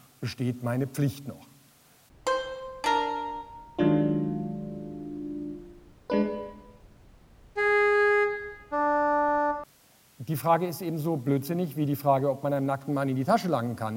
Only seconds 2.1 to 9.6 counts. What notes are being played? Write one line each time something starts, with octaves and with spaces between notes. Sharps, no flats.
C5
D4 A#4
D#3 F#3 G#3 D4 F4
G#3 D4 B4
G#4
D4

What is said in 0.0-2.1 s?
Besteht meine Pflicht noch?